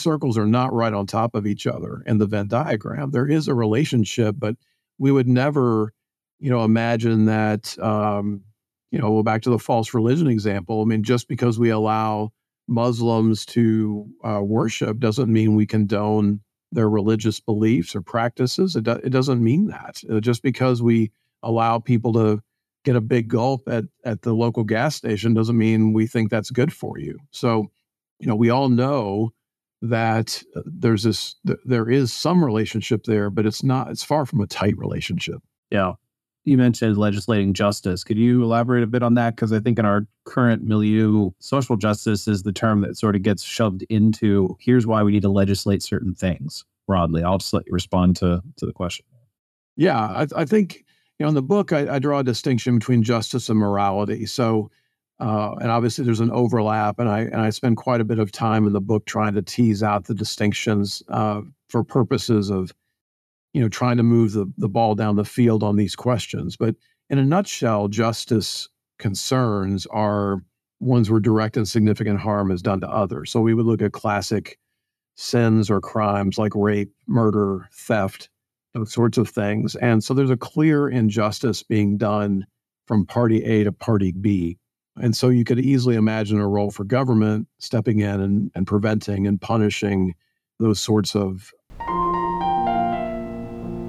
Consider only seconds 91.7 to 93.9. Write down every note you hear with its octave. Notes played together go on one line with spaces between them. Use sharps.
A#5
F3 C6
F3
A#5
F3
F3 G5
A#2
F5
F3
A#2 E5
A#2
A#2
A#2
F3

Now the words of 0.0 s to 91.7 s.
circles are not right on top of each other in the Venn diagram. There is a relationship, but we would never, you know, imagine that um, you know, well, back to the false religion example. I mean, just because we allow Muslims to uh, worship doesn't mean we condone their religious beliefs or practices. It, do, it doesn't mean that. Uh, just because we allow people to get a big gulp at, at the local gas station doesn't mean we think that's good for you. So, you know, we all know that uh, there's this, th- there is some relationship there, but it's not, it's far from a tight relationship. Yeah. You mentioned legislating justice. Could you elaborate a bit on that? Because I think in our current milieu, social justice is the term that sort of gets shoved into here's why we need to legislate certain things broadly. I'll just let you respond to, to the question. Yeah, I, I think you know, in the book, I, I draw a distinction between justice and morality. So, uh, and obviously there's an overlap, and I and I spend quite a bit of time in the book trying to tease out the distinctions uh, for purposes of, you know, trying to move the the ball down the field on these questions. But in a nutshell, justice concerns are ones where direct and significant harm is done to others. So we would look at classic sins or crimes like rape, murder, theft, those sorts of things. And so there's a clear injustice being done from party A to party B. And so you could easily imagine a role for government stepping in and, and preventing and punishing those sorts of